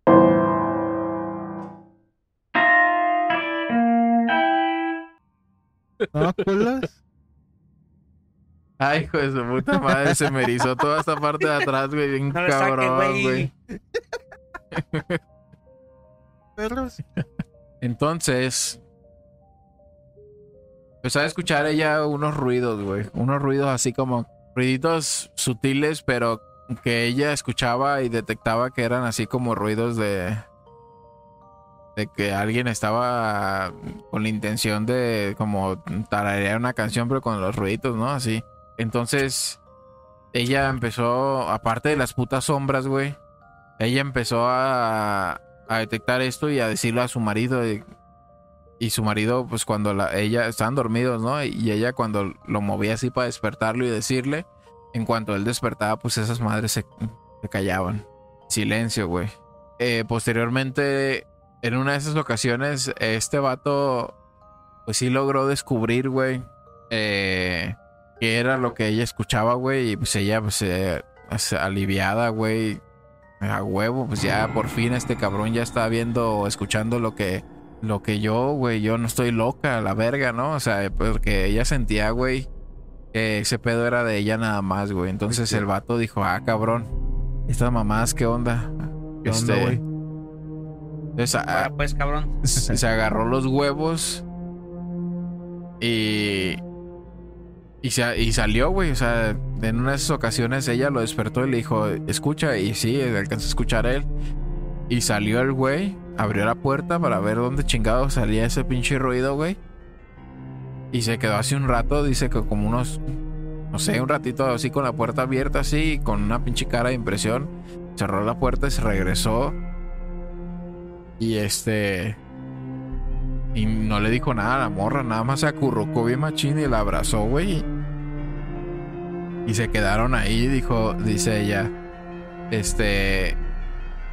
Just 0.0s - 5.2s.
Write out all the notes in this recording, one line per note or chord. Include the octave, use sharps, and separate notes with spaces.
G1 E2 A2 B3 E4 C5
D#4 F4 E5 A#5
E4 D5
A#3
E4 G5